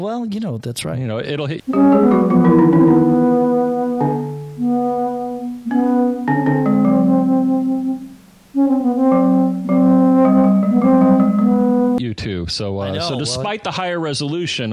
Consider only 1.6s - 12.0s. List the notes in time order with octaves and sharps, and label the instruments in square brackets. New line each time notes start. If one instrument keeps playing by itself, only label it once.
[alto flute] C4
[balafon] G3 G4 [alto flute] C#4
[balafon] G#3 G#4
[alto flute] B3
[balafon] F#3 F#4
[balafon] F3 F4 [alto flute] B3
[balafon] E3 E4
D#3 D#4
[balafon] E3 E4 [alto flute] C#4
[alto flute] C4
[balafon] D#3 D#4 [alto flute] B3
[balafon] D3 D4
[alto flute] B3
A#3
[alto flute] B3 [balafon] C#4
[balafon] D3 D4 [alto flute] C4
[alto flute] C#4
[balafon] D3 D4 [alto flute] C4
[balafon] G#3
F#3
[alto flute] C#4
C4
B3
C4
[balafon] F#3
[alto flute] B3
[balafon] F#3 [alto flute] C4
[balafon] G3
G3
G#3
[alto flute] B3
[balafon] F#3 [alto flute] C4
[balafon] G3
G#3
[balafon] G#3 [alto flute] B3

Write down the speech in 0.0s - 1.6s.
Well, you know, that's right. You know it'll hit